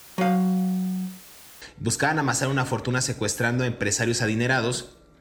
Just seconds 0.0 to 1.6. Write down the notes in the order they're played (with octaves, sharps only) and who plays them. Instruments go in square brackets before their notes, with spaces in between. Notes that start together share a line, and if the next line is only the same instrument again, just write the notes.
[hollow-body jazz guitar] F#3 F5